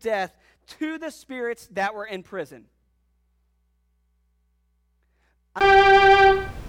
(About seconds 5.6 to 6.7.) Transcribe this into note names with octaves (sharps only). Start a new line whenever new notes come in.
G4